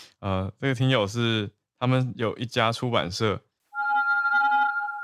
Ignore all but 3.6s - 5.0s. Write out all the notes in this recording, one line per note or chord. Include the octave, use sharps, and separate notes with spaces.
G#5 F6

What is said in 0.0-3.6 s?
呃，这个听友是他们有一家出版社